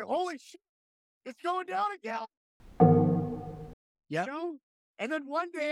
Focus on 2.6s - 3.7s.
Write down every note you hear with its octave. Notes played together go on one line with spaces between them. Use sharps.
G#2 D#3 F3 B3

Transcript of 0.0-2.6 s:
holy shit, it's going down again.